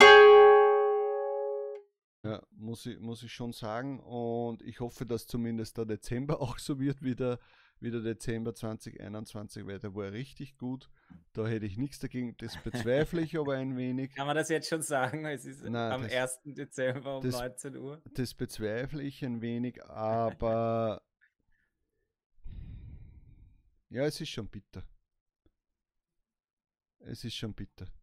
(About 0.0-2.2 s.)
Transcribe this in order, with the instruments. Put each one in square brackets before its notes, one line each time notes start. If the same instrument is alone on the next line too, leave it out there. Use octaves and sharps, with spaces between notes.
[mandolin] G#4 C#5 G5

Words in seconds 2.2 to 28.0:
Ja, muss ich, muss ich schon sagen. Und ich hoffe, dass zumindest der Dezember auch so wird wie der, wie der Dezember 2021, weil der war richtig gut. Da hätte ich nichts dagegen. Das bezweifle ich aber ein wenig. Kann man das jetzt schon sagen? Es ist Nein, am das, 1. Dezember um das, 19 Uhr. Das bezweifle ich ein wenig, aber ja, es ist schon bitter. Es ist schon bitter.